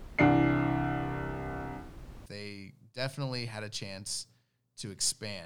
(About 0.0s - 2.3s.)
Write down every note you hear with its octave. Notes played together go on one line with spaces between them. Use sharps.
C2 E3 D4 C7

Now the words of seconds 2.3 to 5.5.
They definitely had a chance to expand.